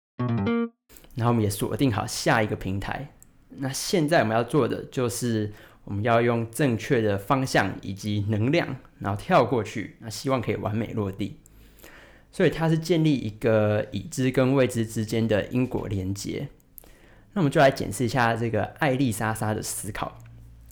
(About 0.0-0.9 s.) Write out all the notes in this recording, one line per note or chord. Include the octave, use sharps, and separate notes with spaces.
B2
A#2
G2
A#3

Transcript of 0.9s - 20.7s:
然后我们也锁定好下一个平台。那现在我们要做的就是，我们要用正确的方向以及能量，然后跳过去，那希望可以完美落地。所以它是建立一个已知跟未知之间的因果连结。那我们就来检视一下这个艾丽莎莎的思考，